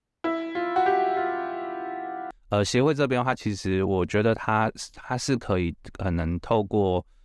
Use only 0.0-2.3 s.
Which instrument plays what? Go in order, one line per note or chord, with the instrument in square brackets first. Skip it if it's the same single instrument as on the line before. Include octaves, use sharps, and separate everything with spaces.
[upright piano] E4
F4
F#4
G4
F4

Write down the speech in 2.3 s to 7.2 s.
呃，协会这边的话，其实我觉得它它是可以可能透过